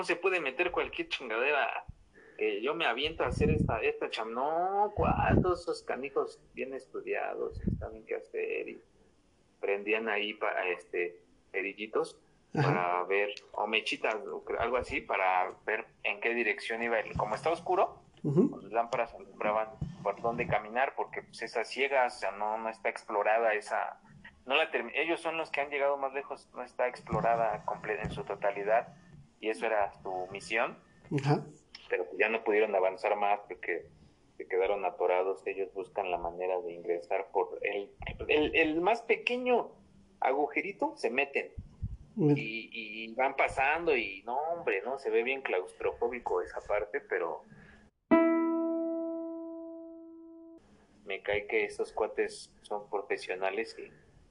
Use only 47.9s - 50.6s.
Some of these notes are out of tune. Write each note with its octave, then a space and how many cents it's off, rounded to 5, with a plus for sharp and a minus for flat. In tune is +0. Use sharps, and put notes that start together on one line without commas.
E4 +0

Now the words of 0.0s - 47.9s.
se puede meter cualquier chingadera. Que yo me aviento a hacer esta, esta cham, no, cuántos esos canijos bien estudiados, saben qué hacer y prendían ahí para este cerillitos Ajá. para ver, o mechitas, o algo así, para ver en qué dirección iba el, como está oscuro, con las lámparas alumbraban por dónde caminar, porque pues esas ciegas, o sea, no, no está explorada esa, no la ellos son los que han llegado más lejos, no está explorada completa en su totalidad, y eso era su misión, Ajá. Pero pues ya no pudieron avanzar más porque se quedaron atorados, ellos buscan la manera de ingresar por el, el, el más pequeño agujerito, se meten, y, y van pasando y no hombre no se ve bien claustrofóbico esa parte pero